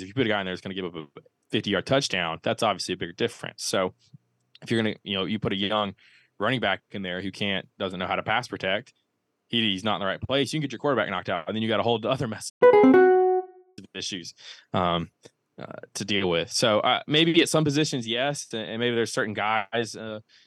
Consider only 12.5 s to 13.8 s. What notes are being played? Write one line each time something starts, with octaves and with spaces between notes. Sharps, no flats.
B4
G#4
C4
F#4